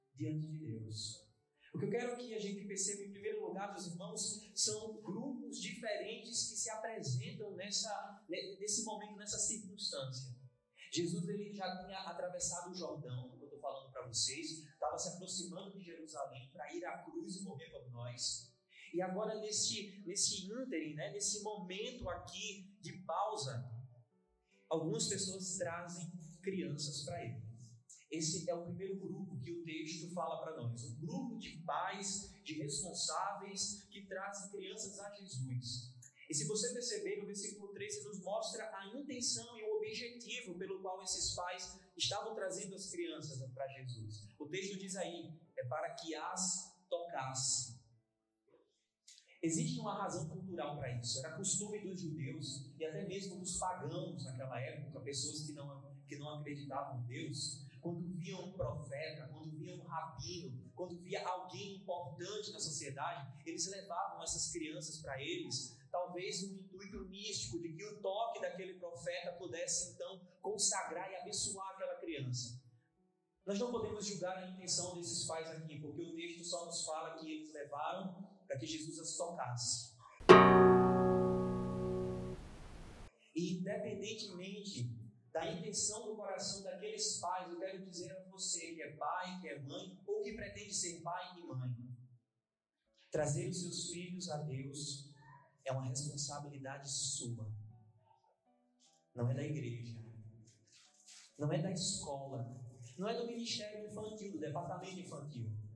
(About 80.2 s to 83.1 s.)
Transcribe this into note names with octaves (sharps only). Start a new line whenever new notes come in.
F#2 B2 F#3 F#4 G4 D#6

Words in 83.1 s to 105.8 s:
E independentemente da intenção do coração daqueles pais, eu quero dizer a você que é pai, que é mãe, ou que pretende ser pai e mãe, trazer os seus filhos a Deus é uma responsabilidade sua. Não é da igreja, não é da escola, não é do ministério infantil, do departamento infantil.